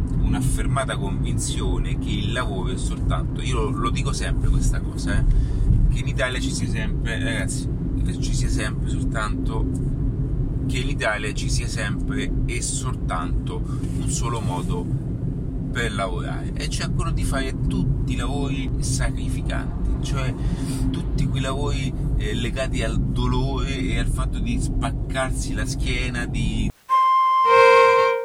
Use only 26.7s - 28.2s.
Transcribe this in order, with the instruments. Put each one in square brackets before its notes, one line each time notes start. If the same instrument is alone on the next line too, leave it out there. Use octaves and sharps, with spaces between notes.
[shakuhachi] C6
[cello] A#4 C5